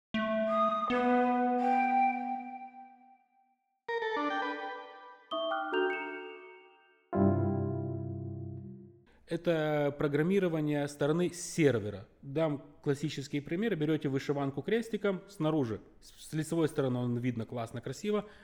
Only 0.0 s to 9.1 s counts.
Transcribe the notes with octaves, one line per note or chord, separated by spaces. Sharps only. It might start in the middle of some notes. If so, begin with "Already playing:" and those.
A3
D#6
B3 B4
G5
A#4
A4
D4
G5
B4
D#4 E5 C#6 D#6 G7
G5 D6 D#6 F6 F#6
D4 F#4 A4 A#5 G6 F7
C#7 E7
G2 C3 G3 E4 F4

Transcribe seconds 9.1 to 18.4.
Это программирование стороны сервера. Дам классический пример. Берете вышиванку крестиком снаружи. С лицевой стороны он видно классно, красиво,